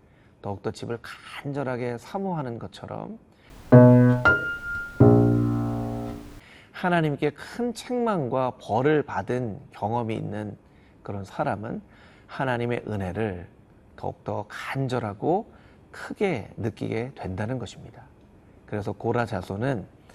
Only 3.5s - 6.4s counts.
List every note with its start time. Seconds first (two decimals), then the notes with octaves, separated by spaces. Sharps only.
3.72 B2
4.25 F6
5.00 A#1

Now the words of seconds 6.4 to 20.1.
하나님께 큰 책망과 벌을 받은 경험이 있는 그런 사람은 하나님의 은혜를 더욱더 간절하고 크게 느끼게 된다는 것입니다. 그래서 고라 자손은